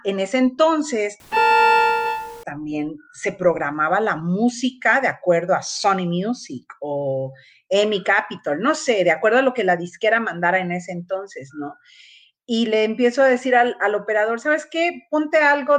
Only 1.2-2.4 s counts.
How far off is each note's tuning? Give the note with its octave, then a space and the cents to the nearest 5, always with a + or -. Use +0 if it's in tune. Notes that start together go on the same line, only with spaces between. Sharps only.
A#4 +0 A5 +0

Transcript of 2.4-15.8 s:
también se programaba la música de acuerdo a Sony Music o EMI Capital, no sé, de acuerdo a lo que la disquera mandara en ese entonces, ¿no? Y le empiezo a decir al, operador, ¿sabes qué? Ponte algo